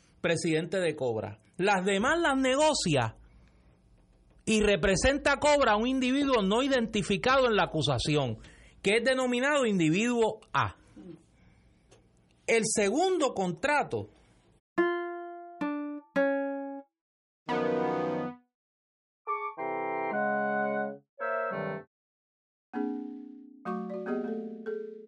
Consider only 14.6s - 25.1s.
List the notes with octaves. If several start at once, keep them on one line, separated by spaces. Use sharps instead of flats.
F4
D4
C#4
F#2 D#3 F3 B3
G#4 A5 C#6 D6
C3 E3 A4 G5 A#5 C6
C#3 G#3 F#5
A#3 A#4 C5 C#5 E5
G2 C3 D#3 F#3 G3 A3
A#3 C4 D4 G#4
F#3 A3 F#4 C#6 D6
F#4 D5
A#3 B3 G4 G#4 D#5
A3 A4
G#4 A4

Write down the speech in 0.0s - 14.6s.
presidente de Cobra. Las demás las negocia y representa a Cobra a un individuo no identificado en la acusación, que es denominado individuo A. El segundo contrato,